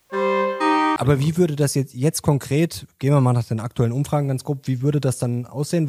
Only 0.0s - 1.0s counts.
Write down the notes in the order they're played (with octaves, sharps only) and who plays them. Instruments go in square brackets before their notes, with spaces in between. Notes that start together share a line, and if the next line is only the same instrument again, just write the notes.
[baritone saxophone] G3 [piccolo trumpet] C5
[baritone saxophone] D#4 [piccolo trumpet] G4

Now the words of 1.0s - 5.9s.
Kriegen. Aber wie würde das jetzt, jetzt konkret, gehen wir mal nach den aktuellen Umfragen ganz grob, wie würde das dann aussehen?